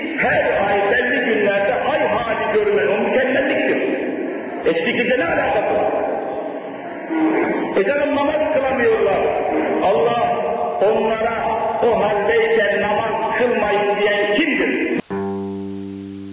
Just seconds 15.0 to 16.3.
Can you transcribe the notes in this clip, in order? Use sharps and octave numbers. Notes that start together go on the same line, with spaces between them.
G2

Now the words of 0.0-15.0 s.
her ay belli günlerde ay hali görülen o mükemmelliktir. Eksiklikle ne alakası var? E canım namaz kılamıyorlar. Allah onlara o haldeyken namaz kılmayın diyen kimdir?